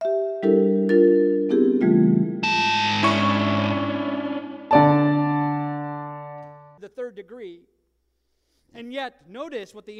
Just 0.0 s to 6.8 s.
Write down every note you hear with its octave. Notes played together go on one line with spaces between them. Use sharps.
G4 E5
G3 D4 E4 G4 A4 A#4
D4 F4 A#4 A6
B3 C4 E4 G4 G#4
C#3 E3 G3 A3 F4
G#2 A5
C#4 D4 E4 C#6
D3 D5 A5